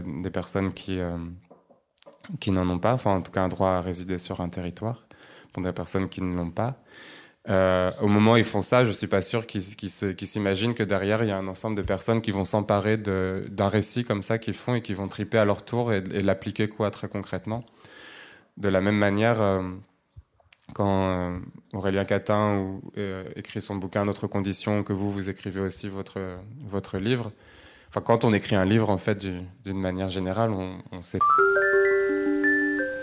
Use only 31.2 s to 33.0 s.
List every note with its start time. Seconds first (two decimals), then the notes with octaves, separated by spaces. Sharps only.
31.21 D6
31.30 E6
31.38 G4 F6
31.56 D5 G6
31.62 A6
31.73 G4
31.85 B6
31.91 G4
32.09 D4
32.26 D4
32.44 D4 A6
32.62 D4
32.79 C5 G6